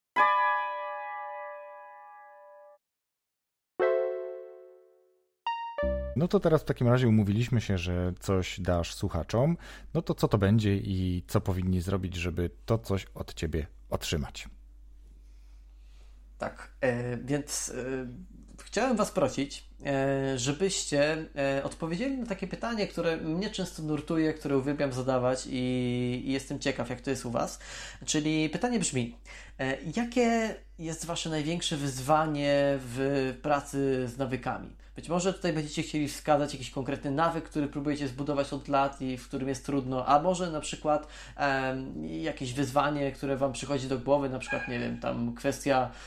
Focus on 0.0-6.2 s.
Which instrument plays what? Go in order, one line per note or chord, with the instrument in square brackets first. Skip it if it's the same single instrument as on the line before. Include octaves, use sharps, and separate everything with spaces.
[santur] D5 G#5 B5
[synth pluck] F#4 A4 C5 E5
A#5
C2 D5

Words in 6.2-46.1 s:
No to teraz w takim razie umówiliśmy się, że coś dasz słuchaczom. No to co to będzie i co powinni zrobić, żeby to coś od ciebie otrzymać? Tak, e, więc e, chciałem Was prosić, żebyście e, odpowiedzieli na takie pytanie, które mnie często nurtuje, które uwielbiam zadawać i, jestem ciekaw, jak to jest u Was. Czyli pytanie brzmi, e, jakie jest Wasze największe wyzwanie w pracy z nawykami? Być może tutaj będziecie chcieli wskazać jakiś konkretny nawyk, który próbujecie zbudować od lat i w którym jest trudno, a może na przykład jakieś wyzwanie, które Wam przychodzi do głowy, na przykład, nie wiem, tam kwestia